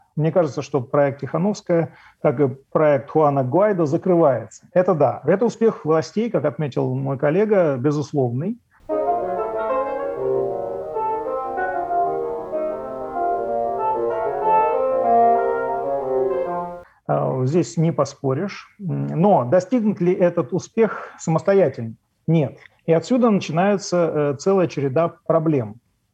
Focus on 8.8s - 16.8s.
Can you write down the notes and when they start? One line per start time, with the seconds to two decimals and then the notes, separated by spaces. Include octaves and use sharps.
8.90 C#3 D#4
9.06 A#2 F4
9.16 D#4
9.21 F#3
9.26 F4
9.36 A2 A4
9.47 A4
9.52 A3
9.58 A#4
9.68 C#4 C5
9.84 D#3 C5
9.99 C#2 C#5
10.15 C3
10.21 A#4
10.32 A#2
10.47 F#3
10.63 D#2
10.78 D#3
10.94 C3 A4
11.10 D#3
11.25 C4
11.41 A#2
11.57 C#4 F#4
11.73 D#3 F4
11.89 C3 F4
12.04 D#3
12.20 A2
12.36 F#3
12.52 A3 D#4
12.68 C3
12.84 C4
12.99 D#3
13.15 C2 F4
13.31 A#2
13.47 A#3
13.63 C3
13.77 C2 A4
13.94 A#2
14.09 A3 A#4
14.20 F4
14.25 C#3
14.30 F#4
14.41 F2 A4
14.57 D#3
14.72 C4
14.89 A#2
15.04 A#3
15.20 C3
15.36 C4 A#4
15.51 C3
15.67 A#3
15.83 C#3
15.99 C3
16.14 F#3
16.30 F#2 C5
16.45 F3